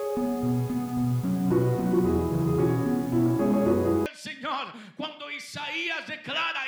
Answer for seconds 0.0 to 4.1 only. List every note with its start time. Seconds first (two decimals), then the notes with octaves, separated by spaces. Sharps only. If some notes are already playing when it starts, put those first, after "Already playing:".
Already playing: G#4 C#5
0.17 B3
0.43 B2
0.70 B3
0.97 B2
1.23 F#3 C#4
1.50 B2 F#4 B4
1.78 F#3 B3
1.93 F#4
2.04 E2 E4 G#4
2.32 C#3 E3
2.47 G#4
2.58 B2 C#4 F#4
2.86 B3
3.12 B2 E4
3.26 C#4
3.39 G#3 B3 G#4 C#5
3.53 G#4 C#5
3.66 F#2 F#4 B4
3.84 E4 G#4